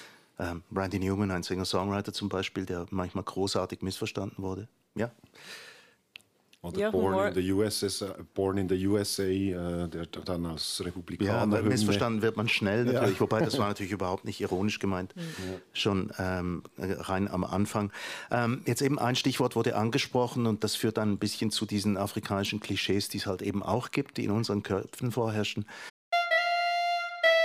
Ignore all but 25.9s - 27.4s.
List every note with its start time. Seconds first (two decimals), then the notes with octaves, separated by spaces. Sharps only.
26.13 F5
26.31 E5
26.38 F5
27.24 E5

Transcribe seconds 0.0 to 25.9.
Ähm, Randy Newman, ein Singer-Songwriter zum Beispiel, der manchmal großartig missverstanden wurde. Ja. Oder ja, Born, in the USA, Born in the USA, äh, der dann als Republikaner. Ja, missverstanden wird man schnell natürlich, ja. wobei das war natürlich überhaupt nicht ironisch gemeint, ja. schon ähm, rein am Anfang. Ähm, jetzt eben ein Stichwort wurde angesprochen und das führt dann ein bisschen zu diesen afrikanischen Klischees, die es halt eben auch gibt, die in unseren Köpfen vorherrschen.